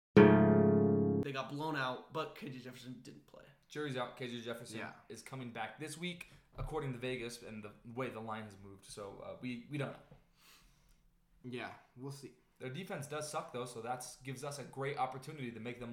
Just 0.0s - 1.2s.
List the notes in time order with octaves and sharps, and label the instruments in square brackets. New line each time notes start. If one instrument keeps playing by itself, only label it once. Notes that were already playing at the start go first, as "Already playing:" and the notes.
[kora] G#2 C#3 F3 A3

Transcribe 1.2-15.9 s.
They got blown out, but KJ Jefferson didn't play. Jury's out. KJ Jefferson Yeah. is coming back this week, according to Vegas and the way the line has moved. So uh, we we don't know. Yeah, we'll see. Their defense does suck though, so that gives us a great opportunity to make them